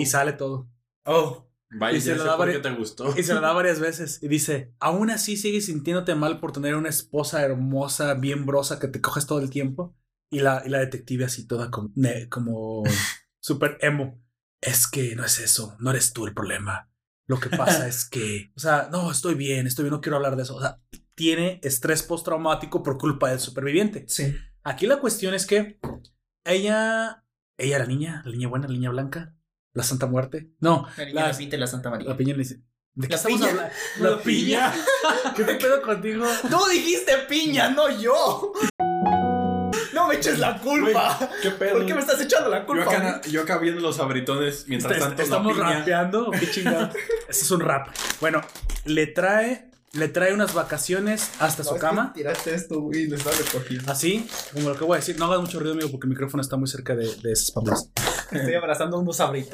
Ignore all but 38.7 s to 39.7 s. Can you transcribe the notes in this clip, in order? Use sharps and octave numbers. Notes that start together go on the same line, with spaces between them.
F3 F#5
F#2 G#5
F#5
B3
F#2